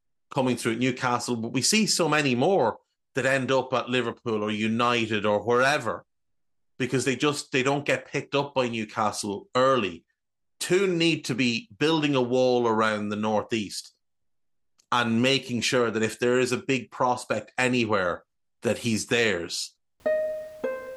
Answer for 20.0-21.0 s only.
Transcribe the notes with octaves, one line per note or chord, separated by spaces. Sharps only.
D#5
C5